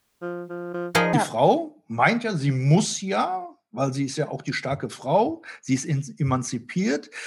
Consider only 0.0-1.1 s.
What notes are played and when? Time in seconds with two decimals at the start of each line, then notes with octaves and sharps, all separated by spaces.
0.22 F3
0.49 F3
0.74 F3
0.95 F3 D#4 G#4 A#4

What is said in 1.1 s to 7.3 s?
die Frau meint ja, sie muss ja weil sie ist ja auch die starke Frau, sie ist emanzipiert,